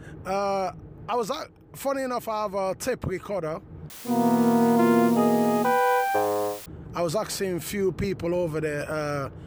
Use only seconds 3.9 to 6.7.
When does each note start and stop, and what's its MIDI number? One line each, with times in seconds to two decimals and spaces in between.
4.07 5.72 47
4.07 5.72 52
4.07 5.72 58
4.07 4.75 59
4.78 5.10 65
5.17 5.61 68
5.17 5.60 75
5.64 6.00 71
5.64 6.25 79
6.14 6.53 44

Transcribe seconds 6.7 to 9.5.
I was asking few people over there, uh,